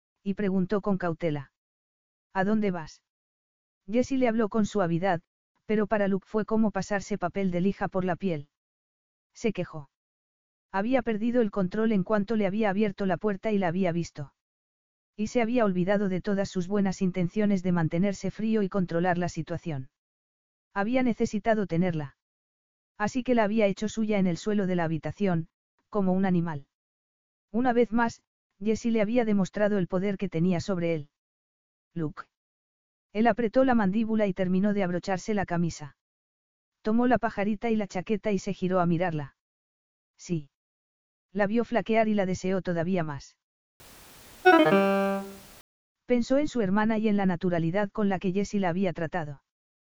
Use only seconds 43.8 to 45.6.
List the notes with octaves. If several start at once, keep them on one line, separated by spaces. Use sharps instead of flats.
F#4
E4
D#4
D#3
G3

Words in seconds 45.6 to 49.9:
Pensó en su hermana y en la naturalidad con la que Jessie la había tratado.